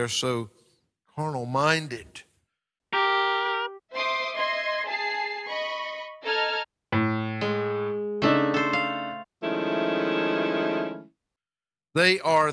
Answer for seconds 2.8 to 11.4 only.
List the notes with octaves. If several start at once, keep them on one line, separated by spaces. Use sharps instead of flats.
G4 A#4
C5 E5 C6 D6 D#6
D#5 E5 C6 G#6
G#4 A5 C7
D#5 B5 C#6
A4 D#5 A5 A#5 F6 G#6
A2
G#3
C#3 A3 D4 D#4 E5
A4 C5
F5
D#3 F3 G#3 A3 C#4 E4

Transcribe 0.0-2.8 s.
are so carnal minded.